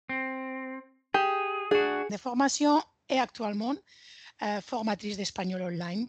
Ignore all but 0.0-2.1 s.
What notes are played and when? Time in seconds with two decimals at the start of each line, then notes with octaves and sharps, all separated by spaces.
0.09 C4
1.14 G4 G#4
1.71 D4 F#4 G#4